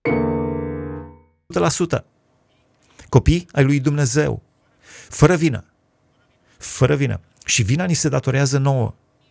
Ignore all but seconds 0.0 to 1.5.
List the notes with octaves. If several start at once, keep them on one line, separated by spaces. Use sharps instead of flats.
E2 D3 A#3 C#7